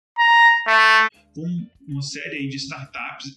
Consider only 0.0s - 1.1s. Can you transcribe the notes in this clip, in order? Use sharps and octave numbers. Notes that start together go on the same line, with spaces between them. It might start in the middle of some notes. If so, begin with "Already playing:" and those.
A#5
A3